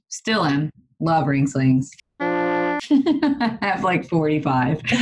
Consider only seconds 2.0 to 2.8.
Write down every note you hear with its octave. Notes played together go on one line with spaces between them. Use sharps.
F3 D4